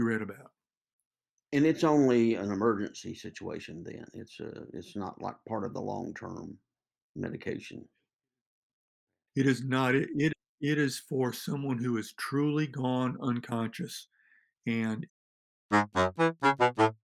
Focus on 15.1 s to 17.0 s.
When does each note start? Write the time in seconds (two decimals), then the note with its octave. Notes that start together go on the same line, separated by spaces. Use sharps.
15.73 G#2
15.96 F#2
16.19 E3
16.43 C#3
16.60 B2
16.79 A2